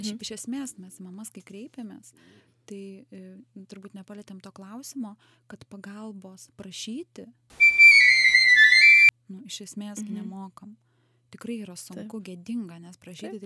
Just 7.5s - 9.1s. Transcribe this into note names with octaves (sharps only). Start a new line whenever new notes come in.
D7
D7
C#7
B6
C7
B6
C7
B6
A6
B6
C7
D7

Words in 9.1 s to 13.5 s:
nu, iš esmės mhm. nemokam. Tikrai yra sunku, Taip. gėdinga, nes prašyti, Taip.